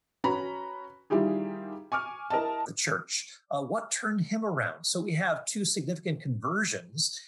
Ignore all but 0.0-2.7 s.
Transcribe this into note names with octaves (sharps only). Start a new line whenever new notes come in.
C#4 F#4 B4 A#5 B5
D#3 G3 E4 F4 G4 G#4
G#5 C#6 D6 F6
E4 A#4 D#5 A5